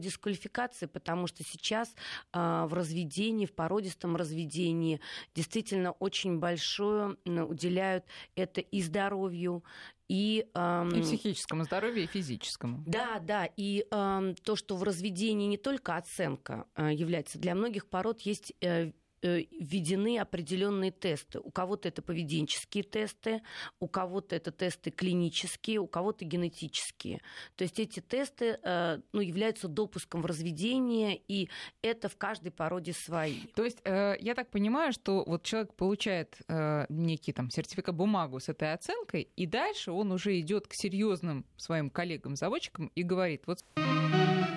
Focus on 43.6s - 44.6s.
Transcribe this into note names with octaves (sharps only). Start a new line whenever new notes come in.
D#3 D#4
C4
D#4
F#3 F#4
E4